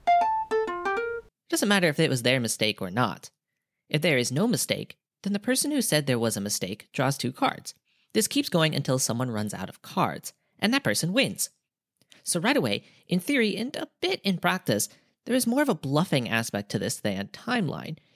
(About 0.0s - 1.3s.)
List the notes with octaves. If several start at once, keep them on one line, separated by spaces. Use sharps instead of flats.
F5
A5
A4
F4
G4
A#4